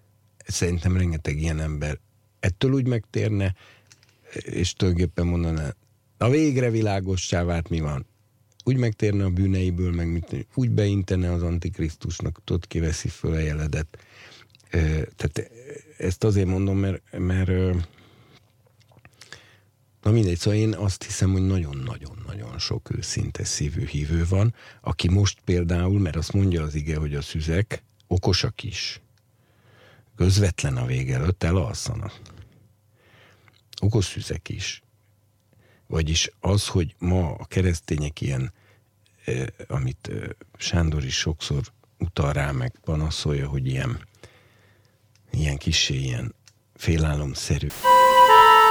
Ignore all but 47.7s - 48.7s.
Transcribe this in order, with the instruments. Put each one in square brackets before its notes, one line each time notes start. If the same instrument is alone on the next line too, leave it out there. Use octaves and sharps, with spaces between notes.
[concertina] C5 [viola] B5
[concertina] A4 A#5